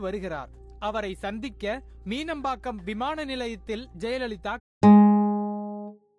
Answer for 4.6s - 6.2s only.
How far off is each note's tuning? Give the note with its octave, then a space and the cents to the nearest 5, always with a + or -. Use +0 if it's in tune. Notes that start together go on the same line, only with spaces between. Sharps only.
G#3 -5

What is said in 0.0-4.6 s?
வருகிறார். அவரை சந்திக்க மீனம்பாக்கம் விமான நிலையத்தில் ஜெயலலிதா